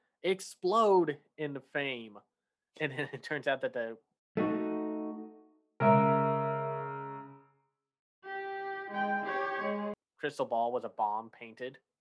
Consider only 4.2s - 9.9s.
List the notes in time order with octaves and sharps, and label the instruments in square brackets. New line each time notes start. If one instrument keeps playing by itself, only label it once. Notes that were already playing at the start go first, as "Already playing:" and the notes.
[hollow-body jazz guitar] A3 D#4 F#4
[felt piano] C#3 G#3 [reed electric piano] A#4 E5 [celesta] A#5 E6 D7
[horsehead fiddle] G4
G#3 G5
G4 C#5
G#3